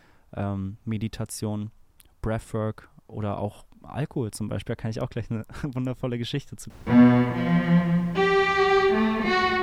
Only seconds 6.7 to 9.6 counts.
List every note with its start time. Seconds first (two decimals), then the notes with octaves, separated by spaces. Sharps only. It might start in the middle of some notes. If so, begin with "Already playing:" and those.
6.88 B2
7.34 F3
8.17 G4
8.94 A3
9.25 F#4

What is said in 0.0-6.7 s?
ähm, Meditation, Breathwork oder auch Alkohol zum Beispiel, da kann ich auch gleich eine wundervolle Geschichte zu